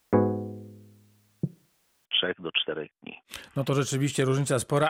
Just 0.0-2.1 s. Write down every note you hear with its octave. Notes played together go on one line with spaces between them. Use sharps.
G#2 B3 F#4 G#5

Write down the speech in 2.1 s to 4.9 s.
3 do 4 dni. No to rzeczywiście różnica spora.